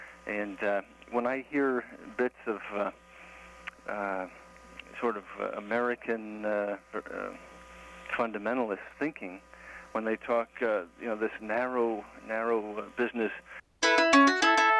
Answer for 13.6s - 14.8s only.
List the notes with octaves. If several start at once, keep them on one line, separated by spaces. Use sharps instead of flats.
E4 A4 B4
E4
C#4
F#4
E4 A4
E4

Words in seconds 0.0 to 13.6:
And uh, when I hear bits of uh, uh, sort of uh, American uh, uh, fundamentalist thinking, when they talk, uh, you know, this narrow, narrow uh, business